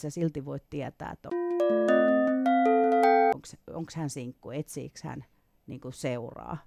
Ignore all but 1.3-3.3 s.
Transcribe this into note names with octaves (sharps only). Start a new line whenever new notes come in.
F4
F4
D5
A3
C4 D#5
C4
C4
C4 F5
A4
C4
F5
A4 G5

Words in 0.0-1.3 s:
sä silti voi tietää, että